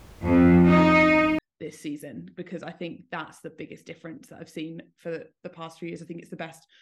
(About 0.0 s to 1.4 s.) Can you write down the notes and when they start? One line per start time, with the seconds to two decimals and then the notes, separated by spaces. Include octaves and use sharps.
0.25 F2
0.66 D#4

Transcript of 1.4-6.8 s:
this season, because I think that's the biggest difference that I've seen for the past few years. I think it's the best